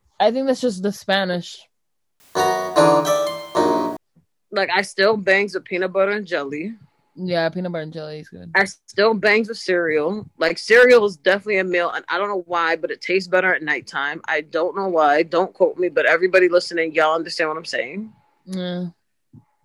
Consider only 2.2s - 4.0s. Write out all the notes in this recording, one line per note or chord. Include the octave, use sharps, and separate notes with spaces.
F#2 B3 F#4 A#5
D3 E3 C4 D4 D#4 G#4
D5 E5 G5
C6
A#1 F#2 D#4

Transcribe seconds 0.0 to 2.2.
I think that's just the Spanish.